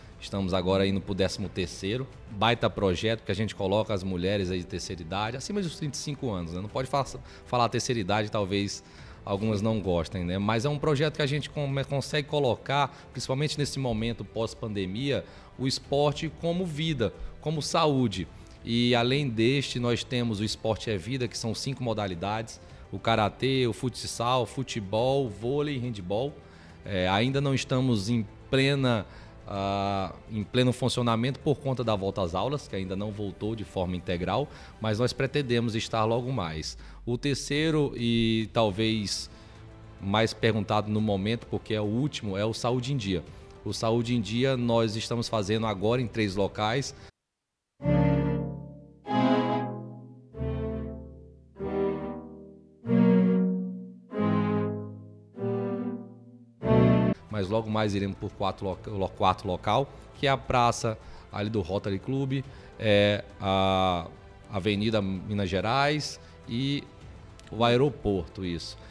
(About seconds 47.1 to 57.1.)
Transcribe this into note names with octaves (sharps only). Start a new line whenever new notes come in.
C#2 C#3 F3 A#3 D4
B2 G#3 C4 E4 G#4
D2 C3 E3 A3
D#2 D#3 G3 B3
B2 F#3 A#3
G#2 E3 G#3 C4
A#2 G3 B3
C#2 B2 F#3 A3 D4